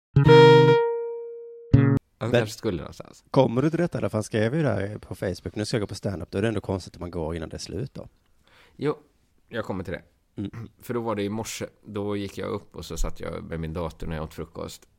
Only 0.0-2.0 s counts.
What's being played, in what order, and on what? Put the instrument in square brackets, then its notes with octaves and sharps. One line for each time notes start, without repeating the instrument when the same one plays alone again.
[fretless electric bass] C#3
[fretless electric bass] C3 D#3 [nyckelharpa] A#4
[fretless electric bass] A#2 C#3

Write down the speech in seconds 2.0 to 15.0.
Han Men- kanske skulle någonstans. Kommer du till detta? Han skrev ju där på Facebook, nu ska jag gå på stand-up, då är det ändå konstigt att man går innan det är slut då. Jo, jag kommer till det. Mm. För då var det i morse, då gick jag upp och så satt jag med min dator när jag åt frukost.